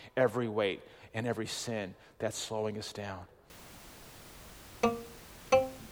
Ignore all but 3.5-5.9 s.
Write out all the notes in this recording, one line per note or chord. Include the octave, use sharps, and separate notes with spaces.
A#3
C4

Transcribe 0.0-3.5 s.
every weight and every sin that's slowing us down.